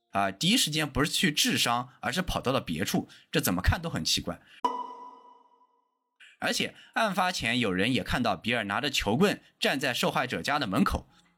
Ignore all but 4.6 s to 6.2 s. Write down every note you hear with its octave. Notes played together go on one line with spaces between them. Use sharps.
B5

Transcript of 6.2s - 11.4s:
而且案发前有人也看到比尔拿着球棍站在受害者家的门口。